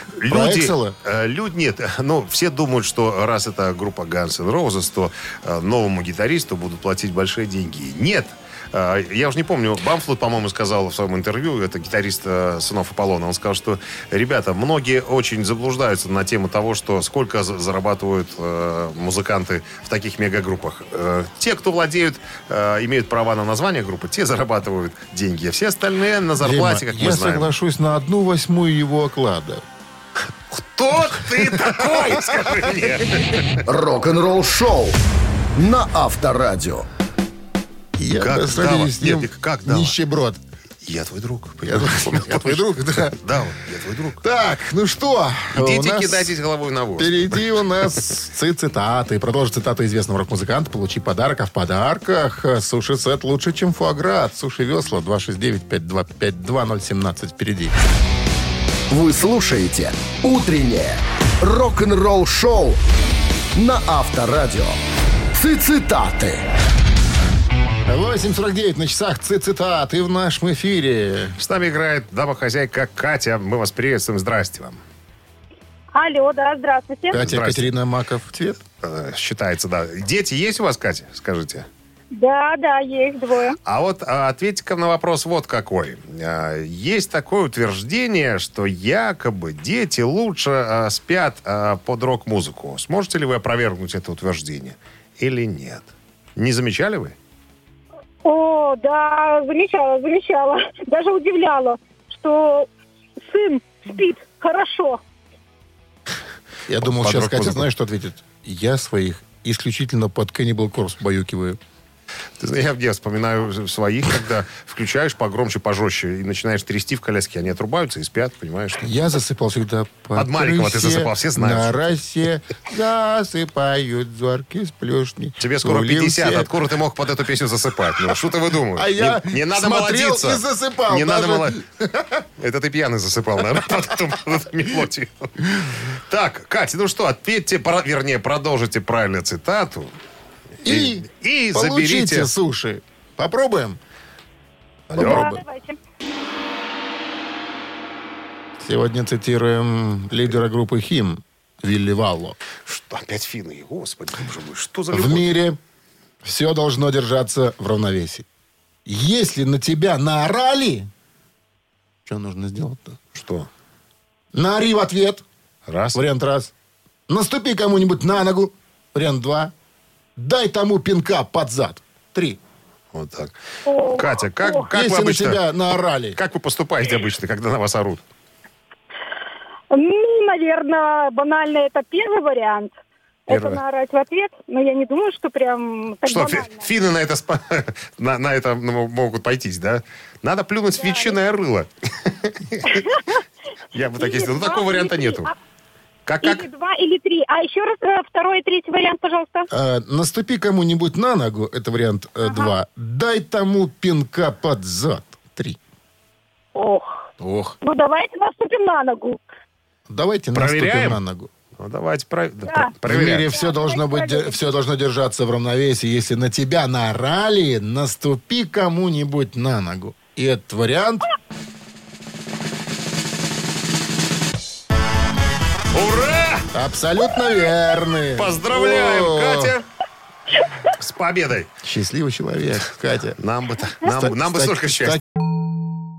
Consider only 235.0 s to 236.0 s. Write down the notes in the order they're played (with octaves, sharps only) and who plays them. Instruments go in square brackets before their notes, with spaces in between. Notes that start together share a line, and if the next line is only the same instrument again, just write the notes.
[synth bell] E3 A#5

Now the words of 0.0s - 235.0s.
люди, Экселы? э, люди, нет, ну, все думают, что раз это группа Guns N' Roses, то э, новому гитаристу будут платить большие деньги. Нет. А, Я уже не помню, Бамфлут, по-моему, сказал в своем интервью, это гитарист э, «Сынов Аполлона», он сказал, что, ребята, многие очень заблуждаются на тему того, что сколько за- зарабатывают э, музыканты в таких мегагруппах. Э, те, кто владеют, имеют права на название группы, те зарабатывают деньги, а все остальные на зарплате, Дима, как мы я знаем. соглашусь на одну восьмую его оклада. Кто ты такой, скажи мне? Рок-н-ролл шоу на Авторадио. Я Как сравнил дава? с ним Нет, как дава? нищеброд. Я твой друг. Я, я твой друг, да. Да, я твой друг. Так, ну что? у Идите нас кидайтесь головой на воз. Впереди у нас ци- цитаты. Продолжи цитату известного рок-музыканта. Получи подарок. А в подарках э, суши-сет лучше, чем фуагра. Суши-весла 269-525-2017 впереди. Вы слушаете «Утреннее рок-н-ролл-шоу» на Авторадио. Цитаты. 8.49 на часах ци- цитаты в нашем эфире. С нами играет дама-хозяйка Катя. Мы вас приветствуем. Здрасте вам. Алло, да, здравствуйте. Катя Здрасте. Катерина Маков. Цвет. Э, Считается, да. Дети есть у вас, Катя? Скажите. Да, да, есть двое. А вот а, ответьте-ка на вопрос вот какой. А, Есть такое утверждение, что якобы дети лучше а, спят а, под рок-музыку. Сможете ли вы опровергнуть это утверждение или нет? Не замечали вы? О, да, замечала, замечала. Даже удивляла, что сын спит хорошо. Я думал, сейчас Катя знаешь, что ответит? Я своих исключительно под Cannibal Corpse баюкиваю. Я, я вспоминаю своих, когда включаешь погромче, пожестче и начинаешь трясти в коляске, они отрубаются и спят, понимаешь? что- Я засыпал всегда по Под маленького ты засыпал, все знают. На росе засыпают зорки сплюшни. Тебе скоро Улился. 50, откуда ты мог под эту песню засыпать? Ну, что ты выдумываешь? А я не, не надо молодиться. и засыпал Не надо даже. моло- Это ты пьяный засыпал, наверное, под эту, под эту мелодию. Так, Катя, ну что, ответьте, вернее, продолжите правильно цитату. И, и получите заберите... суши. Попробуем? Да, Попробуем. давайте. Сегодня цитируем лидера группы «Хим» Вилли Валло. Что, опять финны? Господи, боже мой, что за В любовь? мире все должно держаться в равновесии. Если на тебя наорали, что нужно сделать-то? Что? Наори в ответ. Раз. Вариант раз. Наступи кому-нибудь на ногу. Вариант два. Дай тому пинка под зад. Три. Вот так. О, Катя, как, как вы Если на обычно... тебя наорали. Как вы поступаете обычно, когда на вас орут? Ну, наверное, банально это первый вариант. Первый. Это наорать в ответ, но я не думаю, что прям так Что, банально. финны на это, спа- на, на это ну, могут пойтись, да? Надо плюнуть в ветчиное рыло. Я бы так если... Ну, два, такого варианта нету. А, Как, как? Или два, или три. А еще раз э, второй и третий вариант, пожалуйста. А, наступи кому-нибудь на ногу. Это вариант э, два. Дай тому пинка под зад. Три. Ох. Ох. Ну, давайте наступим на ногу. Давайте Проверяем? наступим на ногу. Ну, давайте про- да, Да. В проверяем. мире все должно быть, проверим. все должно держаться в равновесии. Если на тебя наорали, наступи кому-нибудь на ногу. И этот вариант абсолютно верный. Поздравляем, О, Катя! С победой! Счастливый человек, Катя. Нам бы, С- нам, нам бы столько так- С счастья.